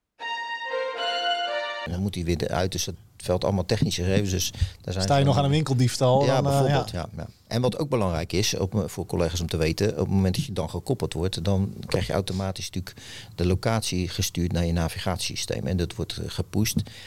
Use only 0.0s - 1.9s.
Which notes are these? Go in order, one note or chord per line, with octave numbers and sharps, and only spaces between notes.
A#5
A#4 C5
F4 F5 F6 F#6
D5 A#5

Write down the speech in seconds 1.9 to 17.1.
En dan moet hij weer eruit, dus dat veld allemaal technische gegevens. Dus daar zijn Sta je nog aan een winkeldiefstal? ja, dan, bijvoorbeeld. ja. Ja, En wat ook belangrijk is op, voor collega's om te weten, op het moment dat je dan gekoppeld wordt, dan krijg je automatisch natuurlijk de locatie gestuurd naar je navigatiesysteem. En dat wordt gepusht.